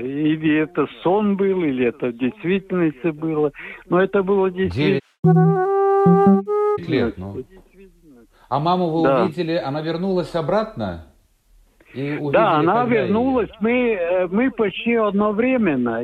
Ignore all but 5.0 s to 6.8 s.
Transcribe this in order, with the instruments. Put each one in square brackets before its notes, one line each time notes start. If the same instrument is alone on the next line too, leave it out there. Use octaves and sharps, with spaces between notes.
[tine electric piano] E3 [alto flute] F#4
[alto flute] F#4
G4
F#4
G4
[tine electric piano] F3
G3
[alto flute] G#4